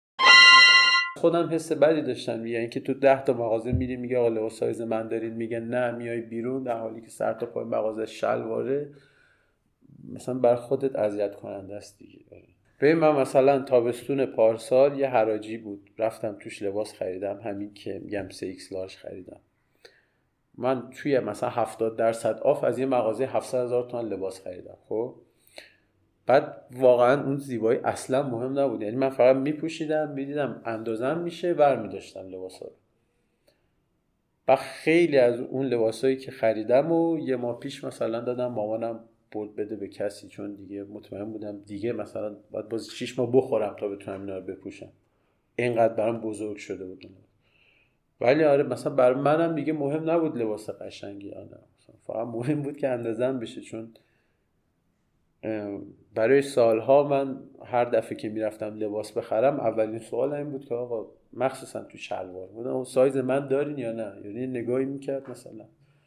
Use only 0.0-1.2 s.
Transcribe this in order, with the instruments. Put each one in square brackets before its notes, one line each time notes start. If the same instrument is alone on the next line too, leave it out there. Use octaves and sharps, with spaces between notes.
[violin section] C6 F6 B6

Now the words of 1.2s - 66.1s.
خودم حس بدی داشتم. یعنی اینکه تو ده تا مغازه میری میگه آقا لباس سایز من دارین؟ میگه نه میای بیرون در حالی که سر تا پای مغازه شلواره. مثلا بر خودت اذیت کننده است دیگه. ببین من مثلا تابستون پارسال یه حراجی بود. رفتم توش لباس خریدم. همین که میگم 3 large خریدم. من توی مثلا 70 درصد off از یه مغازه 700 هزار تومن لباس خریدم خب؟ بعد واقعا اون زیبایی اصلا مهم نبود. یعنی من فقط میپوشیدم می‌دیدم اندازم میشه ور میداشتم لباس ها و خیلی از اون لباسایی که خریدم و یه ماه پیش مثلا دادم مامانم برد بده به کسی چون دیگه مطمئن بودم دیگه مثلا باید باز 6 ماه بخورم تا بتونم اینا رو بپوشم. اینقدر برام بزرگ شده بود. ولی آره مثلا برای منم دیگه مهم نبود لباس قشنگی آره فقط مهم بود که اندازم بشه چون برای سالها من هر دفعه که می‌رفتم لباس بخرم اولین سوال این بود که آقا مخصوصا تو شلوار بودم سایز من دارین یا نه؟ یعنی نگاهی می‌کرد مثلا.